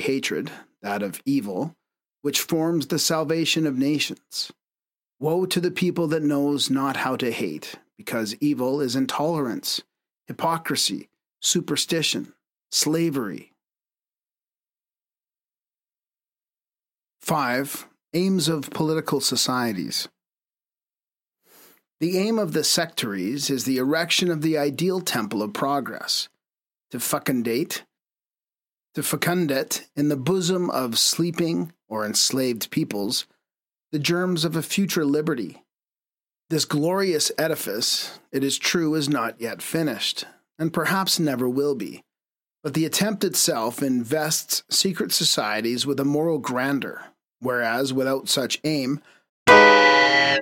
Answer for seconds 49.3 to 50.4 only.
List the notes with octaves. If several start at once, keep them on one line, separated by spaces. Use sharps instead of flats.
G#3 D#4 G4 B4 C#5 F5 B6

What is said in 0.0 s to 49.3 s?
hatred, that of evil, which forms the salvation of nations. Woe to the people that knows not how to hate, because evil is intolerance, hypocrisy, superstition, slavery. 5. Aims of political societies. The aim of the sectaries is the erection of the ideal temple of progress, to fecundate, to fecundate in the bosom of sleeping or enslaved peoples the germs of a future liberty. This glorious edifice, it is true, is not yet finished, and perhaps never will be. But the attempt itself invests secret societies with a moral grandeur, whereas without such aim,